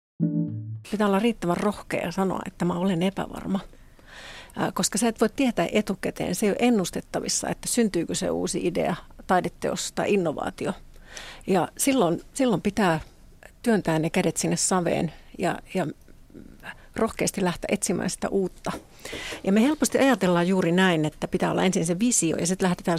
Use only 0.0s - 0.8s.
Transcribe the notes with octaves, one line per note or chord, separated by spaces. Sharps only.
E3 A3 D4
A2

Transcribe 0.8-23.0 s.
Pitää olla riittävän rohkea sanoa, että mä olen epävarma koska sä et voi tietää etukäteen, se ei ole ennustettavissa, että syntyykö se uusi idea, taideteos tai innovaatio– ja silloin, silloin pitää työntää ne kädet sinne saveen ja, ja rohkeasti lähteä etsimään sitä uutta. Ja me helposti ajatellaan juuri näin, että pitää olla ensin se visio ja sitten lähdetään